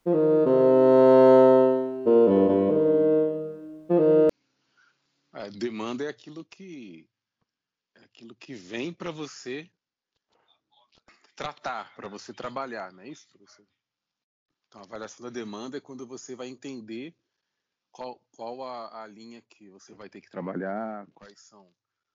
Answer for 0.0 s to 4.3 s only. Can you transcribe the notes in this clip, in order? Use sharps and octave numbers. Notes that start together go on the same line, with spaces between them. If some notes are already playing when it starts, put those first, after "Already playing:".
F3
D#3
C3
A#2
G2
G2
D#3
F3
D#3